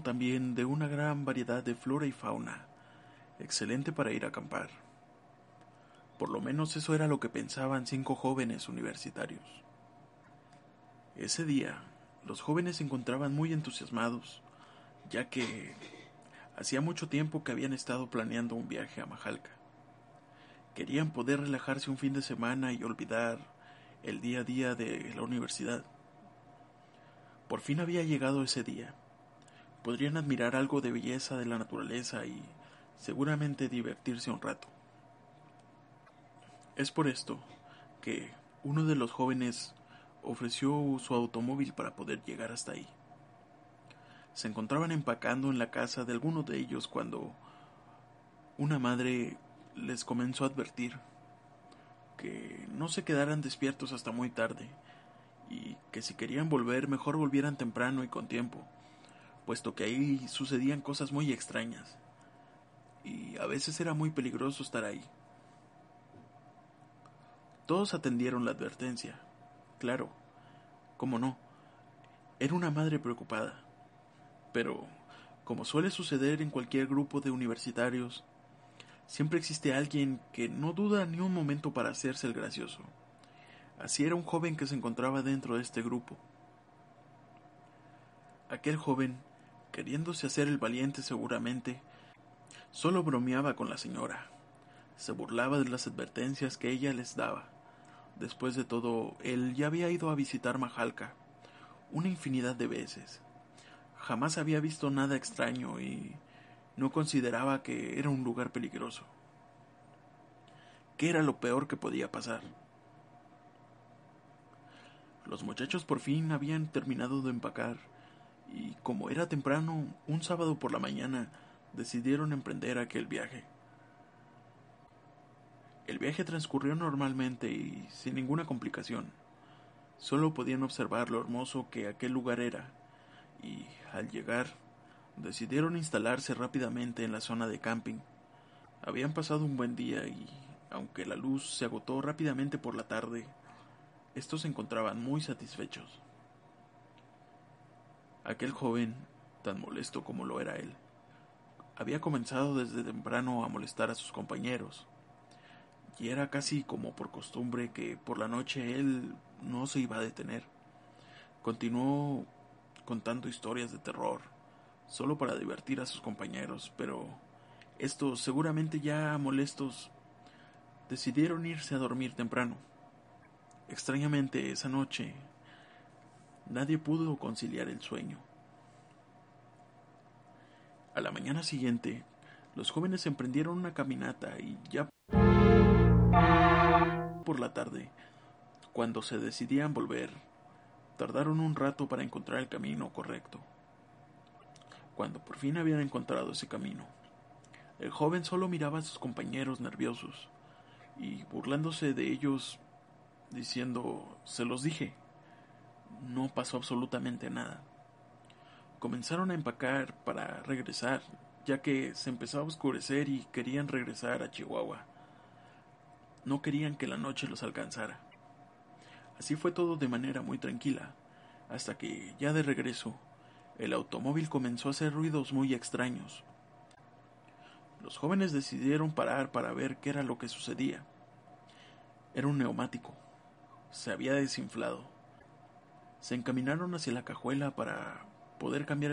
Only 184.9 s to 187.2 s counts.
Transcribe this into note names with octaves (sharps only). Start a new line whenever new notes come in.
A#1 D#2 F3 G3 F4 G#4 A4 G#5
E3 F4 F5 A5 D6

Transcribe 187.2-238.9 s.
por la tarde cuando se decidían volver, tardaron un rato para encontrar el camino correcto. Cuando por fin habían encontrado ese camino, el joven solo miraba a sus compañeros nerviosos y burlándose de ellos, diciendo, se los dije, no pasó absolutamente nada. Comenzaron a empacar para regresar, ya que se empezaba a oscurecer y querían regresar a Chihuahua. No querían que la noche los alcanzara. Así fue todo de manera muy tranquila, hasta que, ya de regreso, el automóvil comenzó a hacer ruidos muy extraños. Los jóvenes decidieron parar para ver qué era lo que sucedía. Era un neumático. Se había desinflado. Se encaminaron hacia la cajuela para poder cambiar